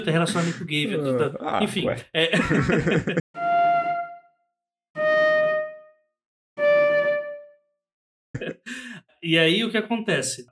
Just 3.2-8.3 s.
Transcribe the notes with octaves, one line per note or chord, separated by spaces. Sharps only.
F5
D#5
D5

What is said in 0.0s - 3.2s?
Tem relacionamento gay, viu? Ah, Enfim. É...